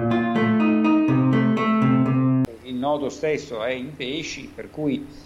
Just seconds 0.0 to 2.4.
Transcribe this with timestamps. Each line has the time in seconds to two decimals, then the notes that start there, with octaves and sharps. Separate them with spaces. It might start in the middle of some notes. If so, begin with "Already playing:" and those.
Already playing: A#2
0.11 F4
0.36 A3
0.60 D#4
0.84 D#4
1.08 C3
1.33 A3
1.57 A3
1.82 C3
2.06 C3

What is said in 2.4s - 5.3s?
il nodo stesso è in pesci, per cui